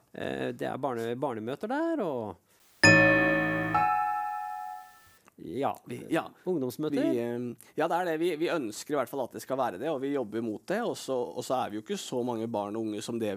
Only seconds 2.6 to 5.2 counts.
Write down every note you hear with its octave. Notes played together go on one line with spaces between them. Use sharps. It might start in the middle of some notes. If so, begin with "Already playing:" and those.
A1 D#4 C#5 A6 D#7
F#5 G#5 E6